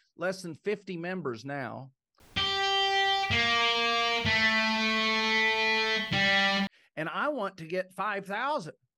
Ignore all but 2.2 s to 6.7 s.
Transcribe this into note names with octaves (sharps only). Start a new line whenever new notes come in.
G4
A#3
A3
G3